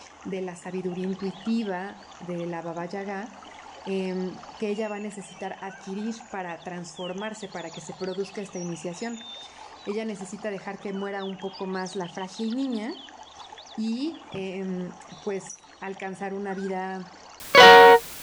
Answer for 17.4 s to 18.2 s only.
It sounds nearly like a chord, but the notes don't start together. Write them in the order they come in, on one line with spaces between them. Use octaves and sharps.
C#5 B4 F#5 A#4